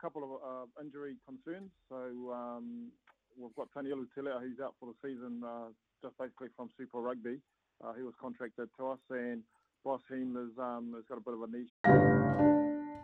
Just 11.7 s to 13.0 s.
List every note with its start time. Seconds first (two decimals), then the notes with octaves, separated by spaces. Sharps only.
11.84 G1 A2 C#3 G3 F5 A#6
12.39 D4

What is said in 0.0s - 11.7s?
couple of uh, injury concerns. So um, we've got Tony Ilutila, who's out for the season, uh, just basically from Super Rugby. Uh, he was contracted to us, and Bryce Heem has, um, has got a bit of a knee